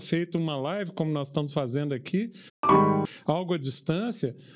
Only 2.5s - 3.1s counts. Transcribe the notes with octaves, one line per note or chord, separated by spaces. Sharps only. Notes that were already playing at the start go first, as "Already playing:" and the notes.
D6
G#2 D#3 G3 B5 C#6